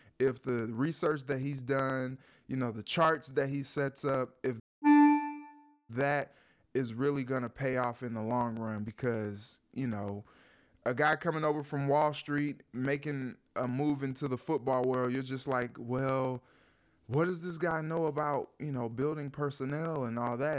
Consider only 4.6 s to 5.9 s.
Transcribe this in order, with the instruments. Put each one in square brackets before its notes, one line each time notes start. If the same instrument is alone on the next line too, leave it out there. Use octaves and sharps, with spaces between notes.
[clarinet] D4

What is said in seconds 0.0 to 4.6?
if the research that he's done, you know, the charts that he sets up, if